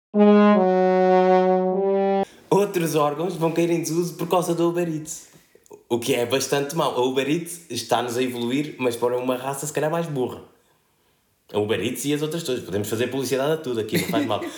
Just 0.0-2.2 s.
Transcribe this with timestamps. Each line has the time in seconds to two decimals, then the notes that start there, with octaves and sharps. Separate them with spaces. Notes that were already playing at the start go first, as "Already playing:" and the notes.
0.15 G#3
0.55 F#3
1.74 G3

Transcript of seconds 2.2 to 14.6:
outros órgãos vão cair em desuso por causa do Uber Eats. O que é bastante mau. A Uber Eats está-nos a evoluir, mas para uma raça se calhar mais burra. A Uber Eats e as outras todas. Podemos fazer publicidade a tudo aqui, não faz mal.